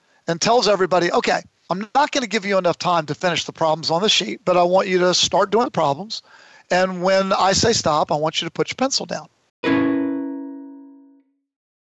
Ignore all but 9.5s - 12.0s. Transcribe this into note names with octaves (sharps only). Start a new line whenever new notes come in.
C#4 E4 A#4 B4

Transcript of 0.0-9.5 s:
and tells everybody, okay, I'm not going to give you enough time to finish the problems on the sheet, but I want you to start doing the problems. And when I say stop, I want you to put your pencil down.